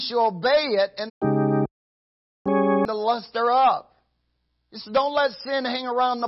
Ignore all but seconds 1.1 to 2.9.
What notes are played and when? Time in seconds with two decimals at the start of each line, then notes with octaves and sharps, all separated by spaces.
1.22 C#3 G#3 D#4 G4
2.46 G3 C#4 G#4 C#5